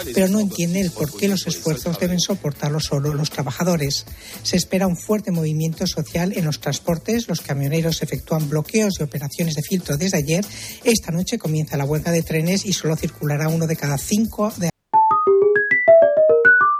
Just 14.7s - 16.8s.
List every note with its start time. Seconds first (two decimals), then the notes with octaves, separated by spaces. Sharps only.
14.94 A5
15.11 D#6
15.27 G4
15.42 G#4
15.56 G#6
15.71 B6
15.88 E5
16.02 D5
16.17 D#5
16.29 A#4
16.45 F#6
16.61 D6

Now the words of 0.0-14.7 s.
pero no entiende el por qué los esfuerzos deben soportarlos solo los trabajadores. Se espera un fuerte movimiento social en los transportes. Los camioneros efectúan bloqueos y operaciones de filtro desde ayer. Esta noche comienza la huelga de trenes y solo circulará uno de cada cinco de